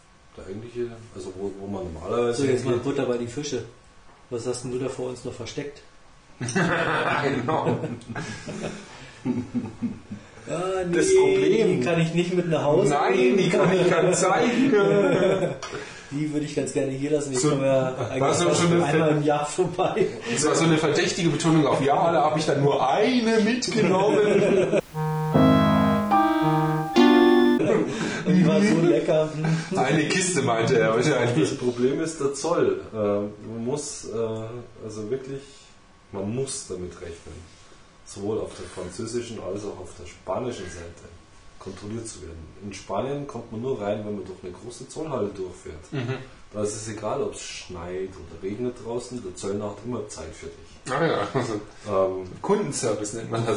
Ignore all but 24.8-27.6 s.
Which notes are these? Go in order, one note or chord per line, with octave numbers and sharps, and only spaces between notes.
D#3
G#1 F2 G#3 E5
D#4 E4 G5 D6 G6
D#3
B3 D4 F4 F#4 A6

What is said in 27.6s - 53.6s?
Und die war so lecker. eine Kiste meinte er wahrscheinlich. Das Problem ist der Zoll. Äh, man muss äh, also wirklich, man muss damit rechnen, sowohl auf der französischen als auch auf der spanischen Seite kontrolliert zu werden. In Spanien kommt man nur rein, wenn man durch eine große Zollhalle durchfährt. Mhm. Da ist es egal, ob es schneit oder regnet draußen, der Zöllner hat immer Zeit für dich. Ah ja, also Ähm, Kundenservice nennt man du das.